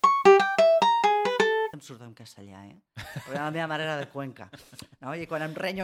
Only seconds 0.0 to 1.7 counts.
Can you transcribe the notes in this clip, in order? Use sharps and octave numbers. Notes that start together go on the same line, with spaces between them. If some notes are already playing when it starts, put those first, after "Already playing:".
C#6
G4
G5
E5
A#5
G#4
B4
A4